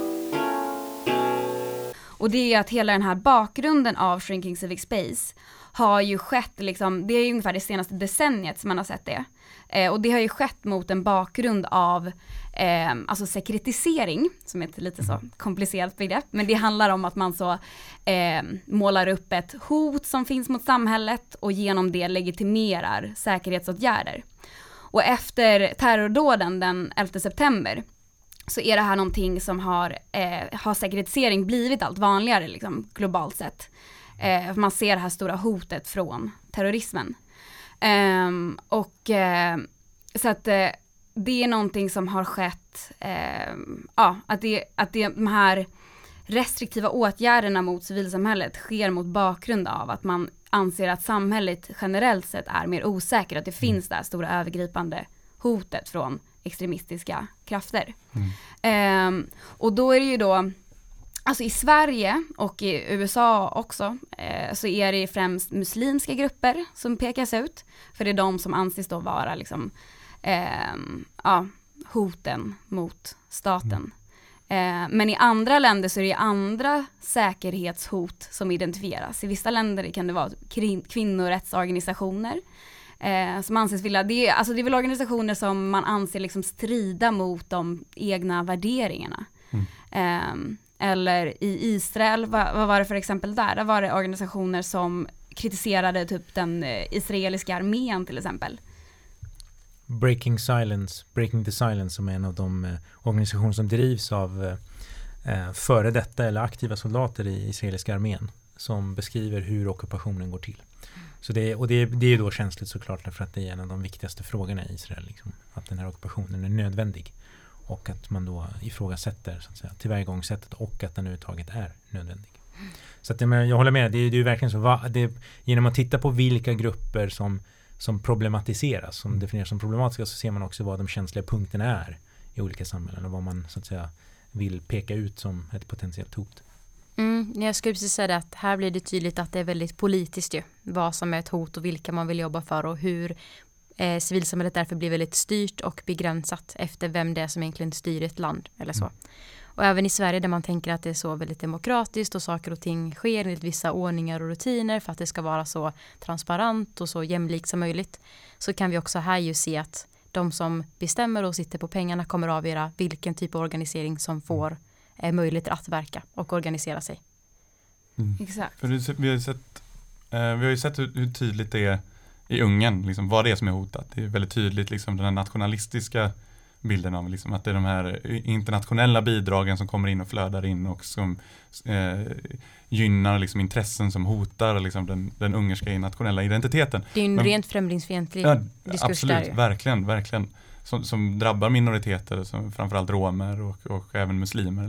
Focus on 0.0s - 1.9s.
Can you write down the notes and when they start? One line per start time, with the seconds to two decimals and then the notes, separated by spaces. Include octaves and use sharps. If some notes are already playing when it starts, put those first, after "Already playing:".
Already playing: G3 B3 E4
0.32 A3 C#4 F4 A#4
1.06 B2 F#3 A3 C#4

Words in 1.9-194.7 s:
Och det är att hela den här bakgrunden av Shrinking Civic Space har ju skett, liksom, det är ungefär det senaste decenniet som man har sett det. Eh, och det har ju skett mot en bakgrund av eh, alltså sekretisering, som är ett lite så mm. komplicerat begrepp, men det handlar om att man så eh, målar upp ett hot som finns mot samhället och genom det legitimerar säkerhetsåtgärder. Och efter terrordåden den 11 september så är det här någonting som har, eh, har säkerhetisering blivit allt vanligare liksom, globalt sett. Eh, man ser det här stora hotet från terrorismen. Ehm, och eh, så att eh, det är någonting som har skett, ehm, ja, att det, att det, de här restriktiva åtgärderna mot civilsamhället sker mot bakgrund av att man anser att samhället generellt sett är mer osäkert, att det finns det här stora övergripande hotet från extremistiska krafter. Ehm, och då är det ju då, alltså i Sverige och i USA också, eh, så är det främst muslimska grupper som pekas ut. För det är de som anses då vara liksom, ehm, ja, hoten mot staten. Eh, men i andra länder så är det andra säkerhetshot som identifieras. I vissa länder kan det vara kvin- kvinnorättsorganisationer eh, som anses vilja, det är, alltså det är väl organisationer som man anser liksom strida mot de egna värderingarna. Eh, eller i Israel, vad, vad var det för exempel där? Där var det organisationer som kritiserade typ den eh, israeliska armén till exempel. Breaking Silence, Breaking the Silence som är en av de eh, organisationer som drivs av eh, eh, före detta eller aktiva soldater i israeliska armén som beskriver hur ockupationen går till. Så det, och det, det är ju då känsligt såklart därför att det är en av de viktigaste frågorna i Israel. Liksom, att den här ockupationen är nödvändig. Och att man då ifrågasätter så att säga, tillvägagångssättet och att den överhuvudtaget är nödvändig. Så att, jag, jag håller med, det är, det är ju verkligen så. Va, det, genom att titta på vilka grupper som, som problematiseras, som definieras som problematiska, så ser man också vad de känsliga punkterna är i olika samhällen och vad man så att säga vill peka ut som ett potentiellt hot. Mm, jag skulle precis säga det att här blir det tydligt att det är väldigt politiskt ju. Vad som är ett hot och vilka man vill jobba för och hur eh, civilsamhället därför blir väldigt styrt och begränsat efter vem det är som egentligen styr ett land eller så. Mm. Och även i Sverige där man tänker att det är så väldigt demokratiskt och saker och ting sker enligt vissa ordningar och rutiner för att det ska vara så transparent och så jämlikt som möjligt. Så kan vi också här ju se att de som bestämmer och sitter på pengarna kommer avgöra vilken typ av organisering som får eh, möjlighet att verka och organisera sig. Exakt. För vi har ju sett, eh, vi har ju sett hur, hur tydligt det är i Ungern, liksom, vad det är som är hotat. Det är väldigt tydligt liksom, den här nationalistiska bilden av liksom, att det är de här internationella bidragen som kommer in och flödar in och som eh, gynnar liksom, intressen som hotar liksom, den, den ungerska nationella identiteten. Det är ju en Men- rent främlingsfientlig Ja, diskurs absolut, där verkligen, verkligen. Som, som drabbar minoriteter, som framförallt romer och, och även muslimer.